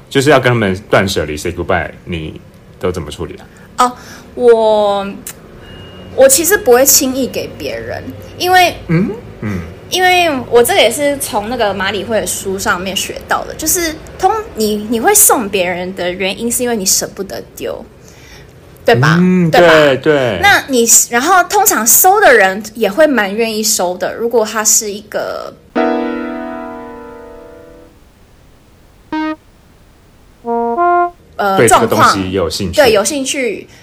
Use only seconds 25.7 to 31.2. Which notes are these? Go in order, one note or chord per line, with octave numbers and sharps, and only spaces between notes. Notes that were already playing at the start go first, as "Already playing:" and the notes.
B3 D4 E4 A#4 E5 F#5
D#4
A#3
F4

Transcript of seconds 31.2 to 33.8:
呃对状况，这个东西有兴趣，对，有兴趣。